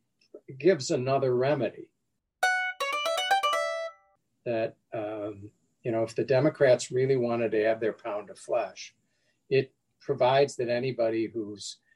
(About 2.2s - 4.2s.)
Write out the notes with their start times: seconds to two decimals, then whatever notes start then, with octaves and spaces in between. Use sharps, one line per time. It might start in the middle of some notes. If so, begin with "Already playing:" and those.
2.43 F#5
2.80 C#5
2.93 D5
3.06 E5
3.17 F#5
3.31 G5
3.43 D5
3.53 E5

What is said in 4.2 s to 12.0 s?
that, um, you know, if the Democrats really wanted to have their pound of flesh, it provides that anybody who's